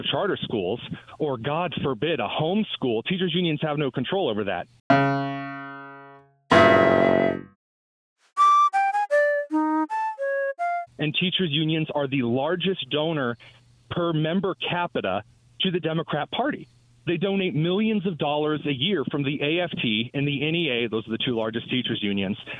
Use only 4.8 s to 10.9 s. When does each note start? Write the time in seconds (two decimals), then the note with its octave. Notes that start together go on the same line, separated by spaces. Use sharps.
4.90 C#3
6.51 F#1 G2 A#2 E5
8.38 D6
8.73 G5
8.93 G#5
9.11 D5
9.51 D#4
9.90 A5
10.19 C#5
10.59 F5